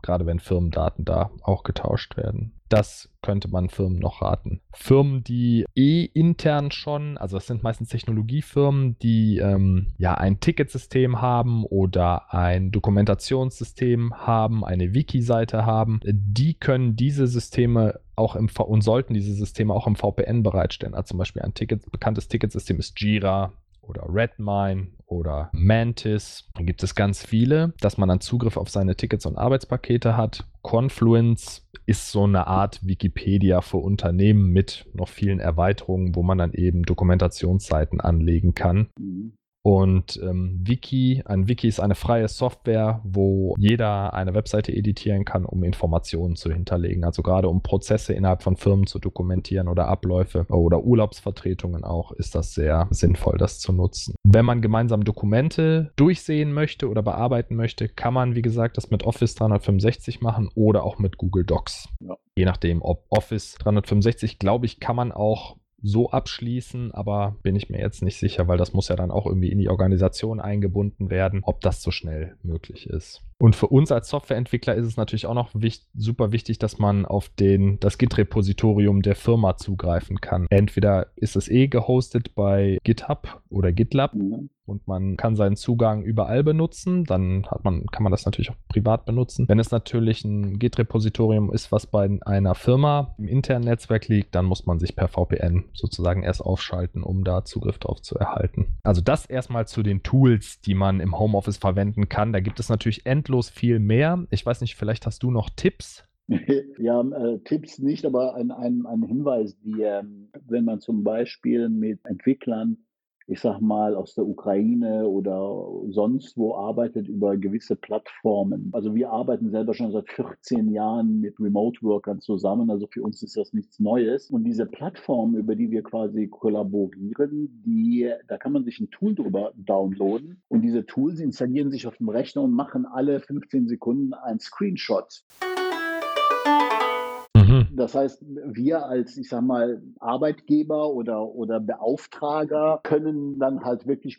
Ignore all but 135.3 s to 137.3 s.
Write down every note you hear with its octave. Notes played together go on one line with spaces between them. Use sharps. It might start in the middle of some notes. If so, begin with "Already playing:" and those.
F#4
F#4
E4
D5
D5
B4
D4
B3
A3
B3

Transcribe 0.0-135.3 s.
gerade wenn Firmendaten da auch getauscht werden. Das könnte man Firmen noch raten. Firmen, die eh intern schon, also das sind meistens Technologiefirmen, die ähm, ja ein Ticketsystem haben oder ein Dokumentationssystem haben, eine Wiki-Seite haben, die können diese Systeme auch im v und sollten diese Systeme auch im VPN bereitstellen. Also zum Beispiel ein Ticket, bekanntes Ticketsystem ist Jira, oder Redmine oder Mantis. Da gibt es ganz viele, dass man dann Zugriff auf seine Tickets und Arbeitspakete hat. Confluence ist so eine Art Wikipedia für Unternehmen mit noch vielen Erweiterungen, wo man dann eben Dokumentationsseiten anlegen kann. Mhm. Und ähm, Wiki, ein Wiki ist eine freie Software, wo jeder eine Webseite editieren kann, um Informationen zu hinterlegen. Also gerade um Prozesse innerhalb von Firmen zu dokumentieren oder Abläufe oder Urlaubsvertretungen auch, ist das sehr sinnvoll, das zu nutzen. Wenn man gemeinsam Dokumente durchsehen möchte oder bearbeiten möchte, kann man, wie gesagt, das mit Office 365 machen oder auch mit Google Docs. Ja. Je nachdem, ob Office 365, glaube ich, kann man auch so abschließen, aber bin ich mir jetzt nicht sicher, weil das muss ja dann auch irgendwie in die Organisation eingebunden werden, ob das so schnell möglich ist. Und für uns als Softwareentwickler ist es natürlich auch noch wichtig, super wichtig, dass man auf den, das Git-Repositorium der Firma zugreifen kann. Entweder ist es eh gehostet bei GitHub oder GitLab mhm. und man kann seinen Zugang überall benutzen. Dann hat man, kann man das natürlich auch privat benutzen. Wenn es natürlich ein Git-Repositorium ist, was bei einer Firma im internen Netzwerk liegt, dann muss man sich per VPN sozusagen erst aufschalten, um da Zugriff drauf zu erhalten. Also das erstmal zu den Tools, die man im Homeoffice verwenden kann. Da gibt es natürlich endlos endlos viel mehr. Ich weiß nicht, vielleicht hast du noch Tipps? Ja, äh, Tipps nicht, aber ein, ein, ein Hinweis, die, ähm, wenn man zum Beispiel mit Entwicklern ich sag mal, aus der Ukraine oder sonst wo arbeitet über gewisse Plattformen. Also wir arbeiten selber schon seit 14 Jahren mit Remote-Workern zusammen. Also für uns ist das nichts Neues. Und diese Plattform, über die wir quasi kollaborieren, die, da kann man sich ein Tool drüber downloaden. Und diese Tools installieren sich auf dem Rechner und machen alle 15 Sekunden ein Screenshot.